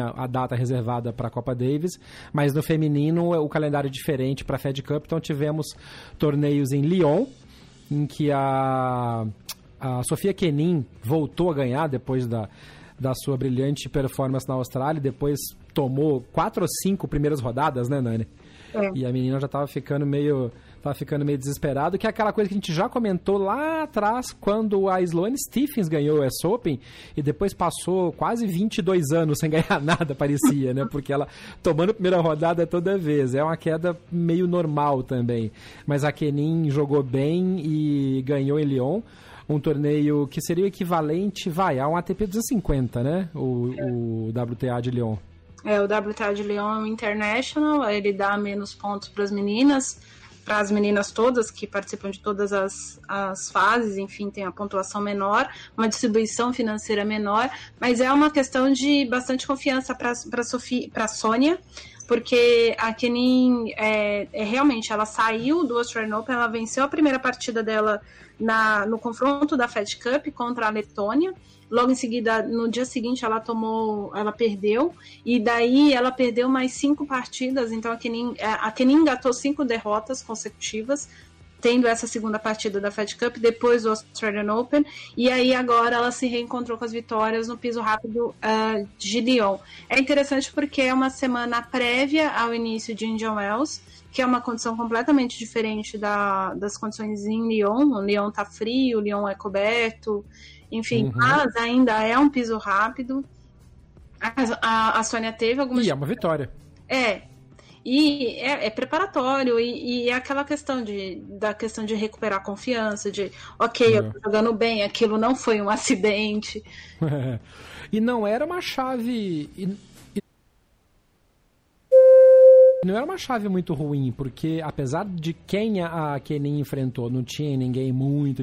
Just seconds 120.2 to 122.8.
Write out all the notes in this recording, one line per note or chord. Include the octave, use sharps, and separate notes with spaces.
C5